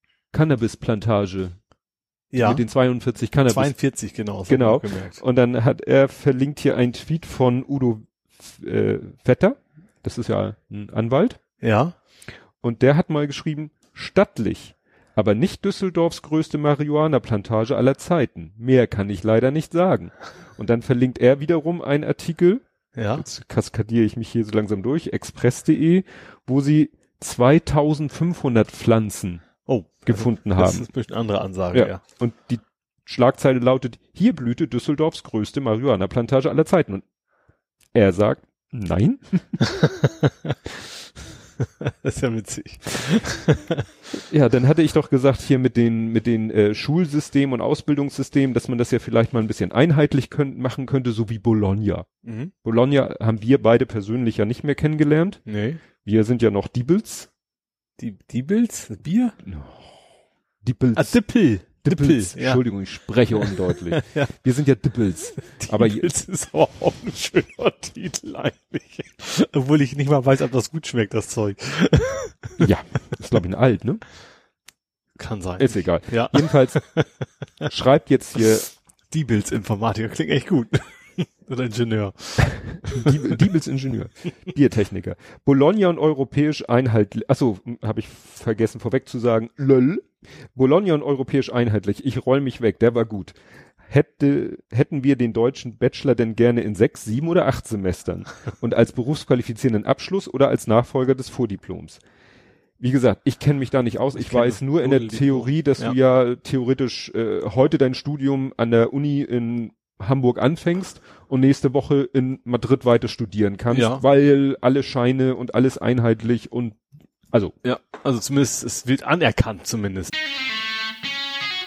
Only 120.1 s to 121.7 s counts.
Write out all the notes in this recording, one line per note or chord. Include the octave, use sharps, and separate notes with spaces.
D#4
C#4
C4
A3
C#4
G#4
F#4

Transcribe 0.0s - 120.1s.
Cannabisplantage Ja. mit den 42 Cannabis. 42, genau. Genau. Und dann hat er verlinkt hier einen Tweet von Udo äh, Vetter. Das ist ja ein Anwalt. Ja. Und der hat mal geschrieben, stattlich, aber nicht Düsseldorfs größte Marihuana-Plantage aller Zeiten. Mehr kann ich leider nicht sagen. Und dann verlinkt er wiederum einen Artikel, Ja. jetzt kaskadiere ich mich hier so langsam durch, express.de, wo sie 2500 Pflanzen Oh. gefunden Das haben. ist ein bisschen andere Ansage, Ja. ja. Und die Schlagzeile lautet, hier blühte Düsseldorfs größte Marihuana-Plantage aller Zeiten. Und er sagt, nein. Das ist ja witzig. Ja, dann hatte ich doch gesagt, hier mit den, mit den äh, Schulsystemen und Ausbildungssystemen, dass man das ja vielleicht mal ein bisschen einheitlich könnt, machen könnte, so wie Bologna. Mhm. Bologna haben wir beide persönlich ja nicht mehr kennengelernt. Nee. Wir sind ja noch Diebels. Die, die Bills? Das Bier? Diebels. Ah, Dippel. Dippels. ja. Entschuldigung, ich spreche undeutlich. Ja. Wir sind ja Dippels. Aber Diebels ist aber auch ein schöner Titel eigentlich. Obwohl ich nicht mal weiß, ob das gut schmeckt, das Zeug. ja, ist glaube ich ein alt, ne? Kann sein. Ist egal. Ja. Jedenfalls schreibt jetzt hier Diebels Informatiker klingt echt gut. Oder Ingenieur. Dieb Diebels Ingenieur, Biertechniker. Bologna und europäisch einheitlich, achso, habe ich vergessen vorweg zu sagen, lol. Bologna und europäisch einheitlich, ich roll mich weg, der war gut. Hätte, hätten wir den deutschen Bachelor denn gerne in sechs, sieben oder acht Semestern und als berufsqualifizierenden Abschluss oder als Nachfolger des Vordiploms? Wie gesagt, ich kenne mich da nicht aus. Ich, Ich weiß nur in der. Theorie, dass du ja theoretisch äh, heute dein Studium an der Uni in Hamburg anfängst und nächste Woche in Madrid weiter studieren kannst, Ja. weil alle Scheine und alles einheitlich und also Ja, also zumindest, es wird anerkannt zumindest.